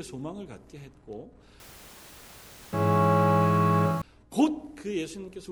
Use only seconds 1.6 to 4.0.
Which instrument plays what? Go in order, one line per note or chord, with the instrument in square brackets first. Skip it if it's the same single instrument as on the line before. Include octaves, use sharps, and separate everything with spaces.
[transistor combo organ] G#2 E3 [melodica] C#4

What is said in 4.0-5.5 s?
곧그 예수님께서